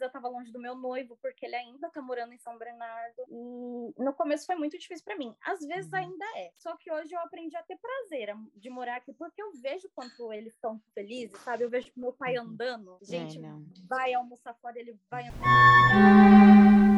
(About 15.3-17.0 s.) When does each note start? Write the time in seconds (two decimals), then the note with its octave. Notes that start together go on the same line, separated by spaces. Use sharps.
15.42 B2 C#6 A6
15.90 G#3 G4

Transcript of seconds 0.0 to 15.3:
Eu tava longe do meu noivo, porque ele ainda tá morando em São Bernardo. E no começo foi muito difícil para mim. Às vezes uhum. ainda é. Só que hoje eu aprendi a ter prazer de morar aqui, porque eu vejo quanto eles estão felizes, sabe? Eu vejo meu pai uhum. andando. É, Gente, é, vai almoçar fora, ele vai uhum.